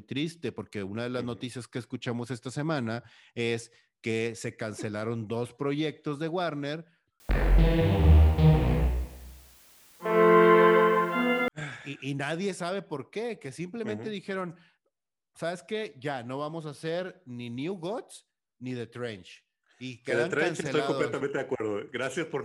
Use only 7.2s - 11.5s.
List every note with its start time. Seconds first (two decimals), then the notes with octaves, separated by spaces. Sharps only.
7.29 F#1
7.58 E3
7.81 G2
7.99 D#2
8.38 D#3
8.53 B1
10.05 F3 A3 C5
11.10 B3 F5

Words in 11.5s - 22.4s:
y, nadie sabe por qué, que simplemente dijeron, ¿sabes qué? Ya no vamos a hacer ni New Gods ni The Trench. Y que de Trench estoy completamente de acuerdo. Gracias por